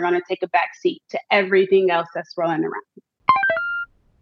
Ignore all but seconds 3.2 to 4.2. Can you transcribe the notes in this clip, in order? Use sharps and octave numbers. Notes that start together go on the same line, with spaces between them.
C6
G5
G6
E5
F6